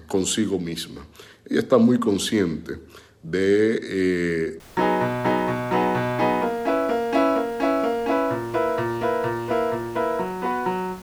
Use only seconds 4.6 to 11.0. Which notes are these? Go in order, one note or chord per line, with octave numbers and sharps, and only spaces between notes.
F#3 B3 D#4 G#4
B2
F#3 B3 D#4 G#4
B2
F#3 B3 D#4 G#4
B2
F#3 B3 D#4 G#4
A#3
C#4 E4 B4
A#3
C#4 E4 B4
A#3
C#4 E4 B4
A#3
C#4 E4 B4
A#2
A#3 E4 B4
A#2
A#3 E4 B4
A#2
A#3 E4 B4
A#2
A#3 E4 B4
F#3
B3 F#4 B4
F#3